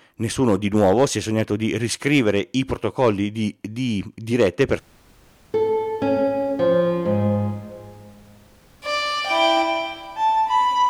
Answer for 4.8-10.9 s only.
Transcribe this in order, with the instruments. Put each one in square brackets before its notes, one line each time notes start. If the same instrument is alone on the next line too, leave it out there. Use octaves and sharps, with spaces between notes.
[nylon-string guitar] A4
C#4
F3
G#2
[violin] D5
E4 G5
[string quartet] A5
B5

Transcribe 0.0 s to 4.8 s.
Nessuno di nuovo si è sognato di riscrivere i protocolli di, di, di rete per